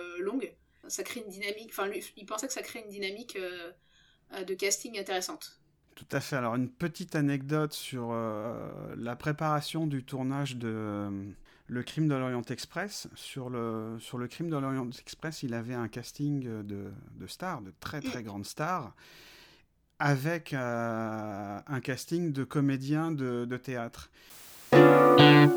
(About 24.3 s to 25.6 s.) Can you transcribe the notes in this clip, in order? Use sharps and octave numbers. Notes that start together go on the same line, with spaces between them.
D3 B3 C#4 D4 F4 D5
D3 F#5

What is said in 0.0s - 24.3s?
longue ça crée une dynamique enfin il pensait que ça crée une dynamique de casting intéressante tout à fait. Alors une petite anecdote sur la préparation du tournage de le crime de l'Orient Express. Sur le, sur le crime de l'Orient Express, il avait un casting de, de stars, de très très grandes stars, avec euh, un casting de comédiens de, de théâtre.